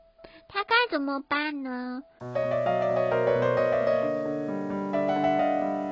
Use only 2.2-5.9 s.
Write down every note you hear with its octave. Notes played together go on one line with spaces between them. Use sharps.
B2
C#5 D#5
B2
D5 E5
F#3 D#5 F5
D5 E5
B2
C#5 D#5
B2 A#4 C5
B4 C#5
B2
C5 D5
B2 C#5 D#5
D5 E5
A#3
C#5 D#5
D3
D3
G3
G3
D3 D5 E5
E5 F#5
D3
E5 F#5
D3 D#5 F5
G3